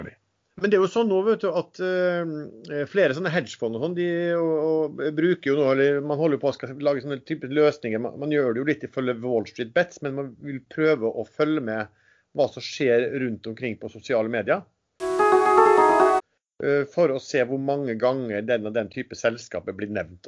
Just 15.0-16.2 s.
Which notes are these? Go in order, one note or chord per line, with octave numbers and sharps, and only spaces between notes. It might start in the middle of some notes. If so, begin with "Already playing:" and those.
Already playing: E4 F#4
G#4
F#4
G#4
A4
G#4
D#4
E4
F#4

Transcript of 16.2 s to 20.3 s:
Eh, for å se hvor mange ganger den og den type selskaper blir nevnt.